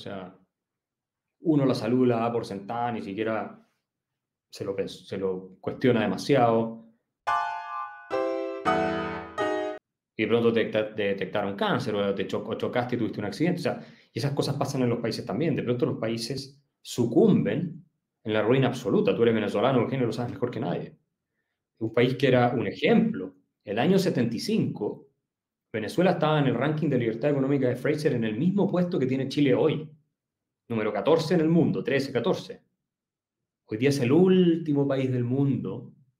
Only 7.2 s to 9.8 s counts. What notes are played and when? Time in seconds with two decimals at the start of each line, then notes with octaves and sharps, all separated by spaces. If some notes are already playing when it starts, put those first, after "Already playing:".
7.27 F5 G#5 A5 C6 D6 F#6
8.11 E4 G4 C5
8.65 E2 G2 A4 E5 F#5 D#6
9.38 D#4 F#4 G#4 D#5